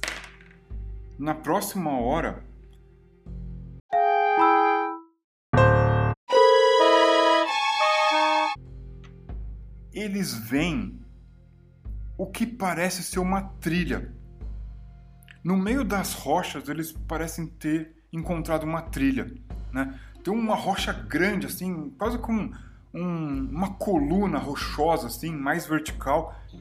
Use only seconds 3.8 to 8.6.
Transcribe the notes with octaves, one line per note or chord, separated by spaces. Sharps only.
G#4 F5 G5
E4 B5 E6
D1 C5
A4 A#4 C5 B5 G#6
E4 D#5
G#5 A5 C#6
D#5 D#6
D#4